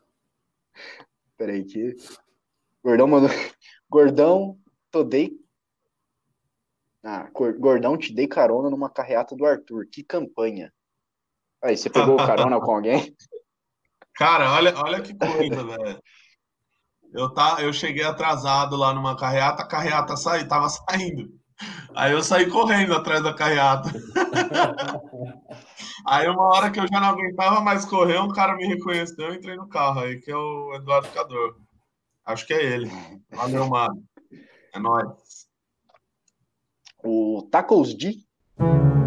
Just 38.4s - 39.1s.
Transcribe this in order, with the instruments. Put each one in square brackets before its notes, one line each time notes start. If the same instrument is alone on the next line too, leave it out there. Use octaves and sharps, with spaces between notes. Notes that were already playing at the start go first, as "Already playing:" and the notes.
[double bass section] D2 C#3 E3